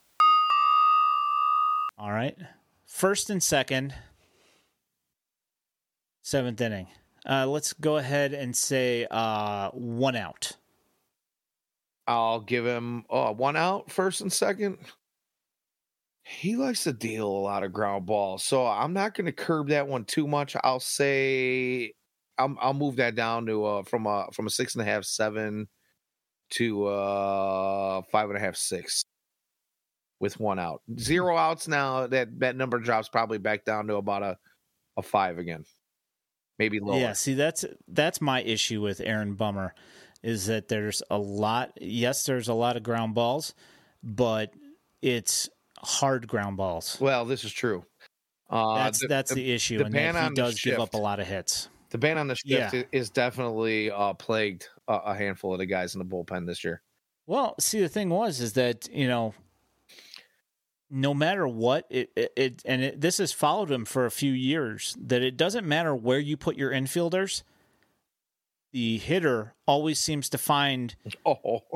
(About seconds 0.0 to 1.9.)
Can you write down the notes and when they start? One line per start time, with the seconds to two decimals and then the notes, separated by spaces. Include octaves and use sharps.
0.20 D#6
0.50 D6